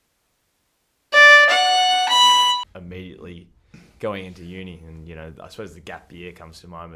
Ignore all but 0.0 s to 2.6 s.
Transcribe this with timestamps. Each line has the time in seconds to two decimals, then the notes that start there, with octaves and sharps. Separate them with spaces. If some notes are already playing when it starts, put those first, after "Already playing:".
1.13 D5
1.50 F#5
2.08 B5